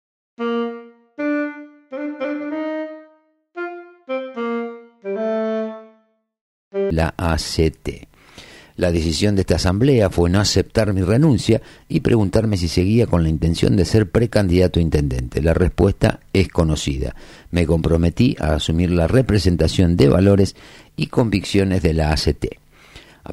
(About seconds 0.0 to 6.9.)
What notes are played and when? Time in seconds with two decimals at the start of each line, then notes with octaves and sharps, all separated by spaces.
0.40 A#3
1.19 D4
1.92 C4
1.97 D4
2.20 C4
2.24 D4
2.40 D4
2.51 D#4
3.57 F4
4.09 C4
4.36 A#3
5.04 G3
5.16 A3
6.74 G3